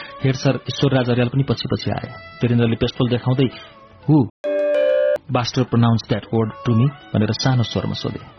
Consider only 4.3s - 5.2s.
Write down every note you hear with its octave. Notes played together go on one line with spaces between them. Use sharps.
D4 G4 D5
D5
C5
D5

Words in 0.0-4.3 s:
हेड सर ईश्वरराज अर्याल पनि पछि पछि आए। वीरेन्द्रले पेस्तोल देखाउँदै who